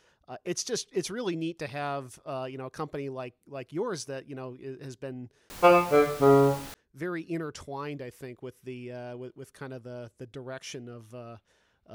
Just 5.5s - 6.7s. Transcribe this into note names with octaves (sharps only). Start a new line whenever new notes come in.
F3
D3
C#3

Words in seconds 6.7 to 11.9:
very intertwined. I think with the uh, with with kind of the the direction of of